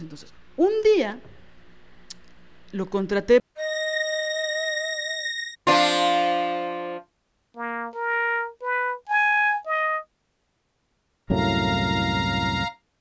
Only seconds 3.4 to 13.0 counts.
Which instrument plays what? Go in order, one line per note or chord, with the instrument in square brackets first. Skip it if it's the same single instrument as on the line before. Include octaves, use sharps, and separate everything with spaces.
[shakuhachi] D#5 [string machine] A#6
[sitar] F3 D4 F4
[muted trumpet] A#3
A#4
B4
G#5
D#5
[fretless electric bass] C2 F#2 A2 [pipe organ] F5 A#5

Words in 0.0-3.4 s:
Entonces, un día lo contraté